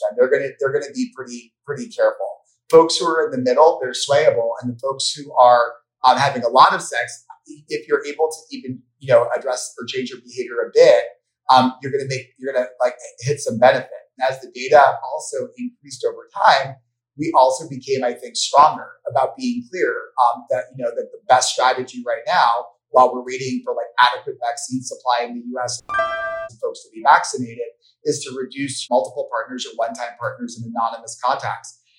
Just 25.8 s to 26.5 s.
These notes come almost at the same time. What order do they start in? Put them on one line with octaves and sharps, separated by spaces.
D6 G6 E5